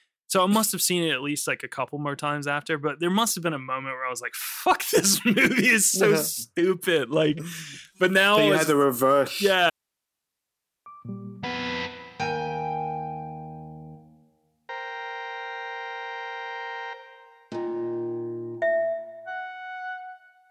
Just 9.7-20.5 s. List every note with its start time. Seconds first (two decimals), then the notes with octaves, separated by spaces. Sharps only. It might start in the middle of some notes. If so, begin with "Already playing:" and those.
10.86 D6
11.05 A#2 G3
11.43 F2 B3 B4 F#5
12.19 D#2 G5 G#5
14.69 A#4 C5 G5 A#5
17.52 A#2 D#3
18.62 E5
19.27 F#5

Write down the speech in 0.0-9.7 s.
So I must have seen it at least like a couple more times after. But there must have been a moment where I was like, "Fuck, this movie is so stupid." Like, but now so you it's- had the reverse Yeah.